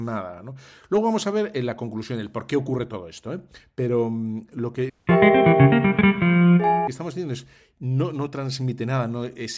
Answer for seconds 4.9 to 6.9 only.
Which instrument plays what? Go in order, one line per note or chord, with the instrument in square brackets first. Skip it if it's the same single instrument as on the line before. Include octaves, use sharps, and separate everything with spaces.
[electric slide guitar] F3 [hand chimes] G4 A#4 E5 G5
[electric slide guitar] G#3
C4
E3
C#3
A#3
G3
G#3
G3
F3
[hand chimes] G#4 E5 G#5